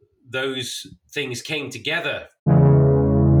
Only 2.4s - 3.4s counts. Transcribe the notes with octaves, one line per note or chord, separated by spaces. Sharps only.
E2 C#3 E3 G#3